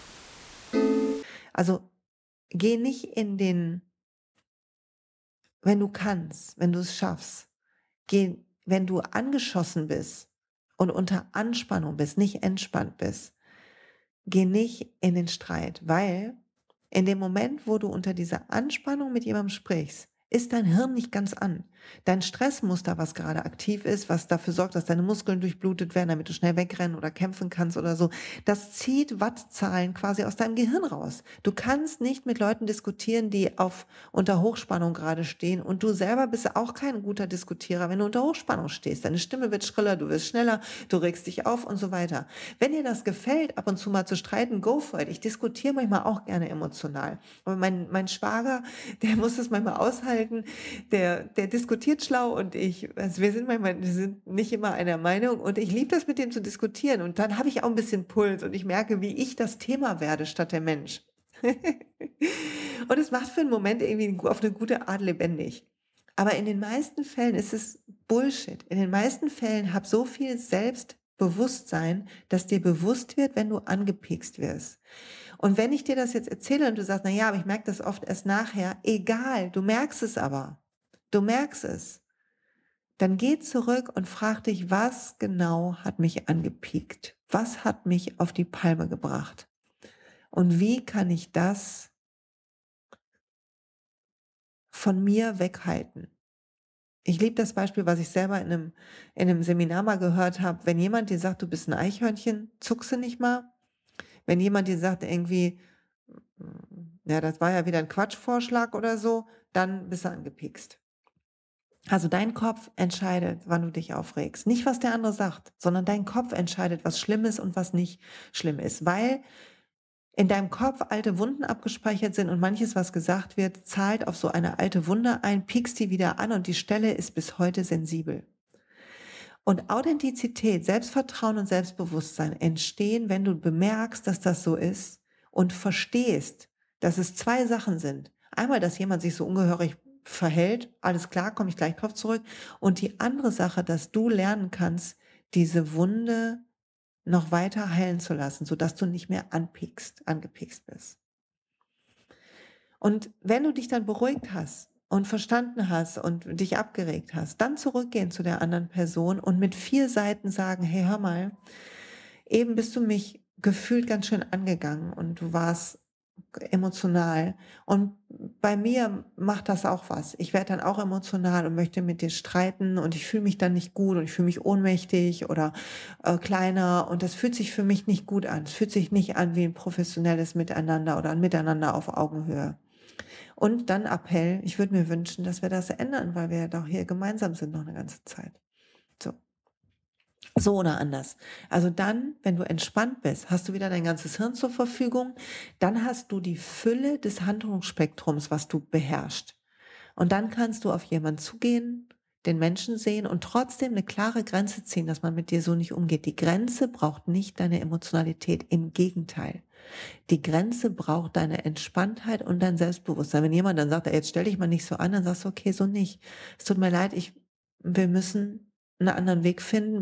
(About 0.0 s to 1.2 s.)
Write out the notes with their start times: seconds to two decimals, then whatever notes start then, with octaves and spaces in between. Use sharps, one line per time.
0.73 A3 C4 C#4 E4 A4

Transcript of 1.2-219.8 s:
Also geh nicht in den, wenn du kannst, wenn du es schaffst, geh, wenn du angeschossen bist und unter Anspannung bist, nicht entspannt bist, geh nicht in den Streit, weil in dem Moment, wo du unter dieser Anspannung mit jemandem sprichst, ist dein Hirn nicht ganz an. Dein Stressmuster, was gerade aktiv ist, was dafür sorgt, dass deine Muskeln durchblutet werden, damit du schnell wegrennen oder kämpfen kannst oder so, das zieht Wattzahlen quasi aus deinem Gehirn raus. Du kannst nicht mit Leuten diskutieren, die auf unter Hochspannung gerade stehen und du selber bist auch kein guter Diskutierer, wenn du unter Hochspannung stehst. Deine Stimme wird schriller, du wirst schneller, du regst dich auf und so weiter. Wenn dir das gefällt, ab und zu mal zu streiten, go for it. Ich diskutiere manchmal auch gerne emotional. Aber mein, mein Schwager, der muss das manchmal aushalten aushalten. Der, der diskutiert schlau und ich, also wir sind manchmal, wir sind nicht immer einer Meinung und ich liebe das mit dem zu diskutieren und dann habe ich auch ein bisschen Puls und ich merke, wie ich das Thema werde statt der Mensch. und es macht für einen Moment irgendwie auf eine gute Art lebendig. Aber in den meisten Fällen ist es Bullshit. In den meisten Fällen hab so viel Selbstbewusstsein, dass dir bewusst wird, wenn du angepikst wirst. Und wenn ich dir das jetzt erzähle und du sagst, na ja, aber ich merke das oft erst nachher, egal, du merkst es aber. Du merkst es. Dann geh zurück und frag dich, was genau hat mich angepiekt? Was hat mich auf die Palme gebracht? Und wie kann ich das von mir weghalten? Ich liebe das Beispiel, was ich selber in einem, in einem Seminar mal gehört habe. Wenn jemand dir sagt, du bist ein Eichhörnchen, zuckse nicht mal, wenn jemand dir sagt irgendwie, ja, das war ja wieder ein Quatschvorschlag oder so, dann bist du angepikst. Also dein Kopf entscheidet, wann du dich aufregst. Nicht, was der andere sagt, sondern dein Kopf entscheidet, was schlimm ist und was nicht schlimm ist. Weil in deinem Kopf alte Wunden abgespeichert sind und manches, was gesagt wird, zahlt auf so eine alte Wunde ein, piekst die wieder an und die Stelle ist bis heute sensibel. Und Authentizität, Selbstvertrauen und Selbstbewusstsein entstehen, wenn du bemerkst, dass das so ist und verstehst, dass es zwei Sachen sind. Einmal, dass jemand sich so ungehörig verhält, alles klar, komme ich gleich drauf zurück. Und die andere Sache, dass du lernen kannst, diese Wunde noch weiter heilen zu lassen, sodass du nicht mehr anpiekst, angepikst bist. Und wenn du dich dann beruhigt hast, und verstanden hast und dich abgeregt hast, dann zurückgehen zu der anderen Person und mit vier Seiten sagen, hey, hör mal, eben bist du mich gefühlt ganz schön angegangen und du warst emotional. Und bei mir macht das auch was. Ich werde dann auch emotional und möchte mit dir streiten und ich fühle mich dann nicht gut und ich fühle mich ohnmächtig oder äh, kleiner und das fühlt sich für mich nicht gut an. Es fühlt sich nicht an wie ein professionelles Miteinander oder ein Miteinander auf Augenhöhe. Und dann Appell, ich würde mir wünschen, dass wir das ändern, weil wir ja doch hier gemeinsam sind noch eine ganze Zeit. So. So oder anders. Also dann, wenn du entspannt bist, hast du wieder dein ganzes Hirn zur Verfügung, dann hast du die Fülle des Handlungsspektrums, was du beherrschst. Und dann kannst du auf jemanden zugehen, den Menschen sehen und trotzdem eine klare Grenze ziehen, dass man mit dir so nicht umgeht. Die Grenze braucht nicht deine Emotionalität, im Gegenteil. Die Grenze braucht deine Entspanntheit und dein Selbstbewusstsein. Wenn jemand dann sagt, jetzt stell dich mal nicht so an, dann sagst du, okay, so nicht. Es tut mir leid, ich, wir müssen einen anderen Weg finden.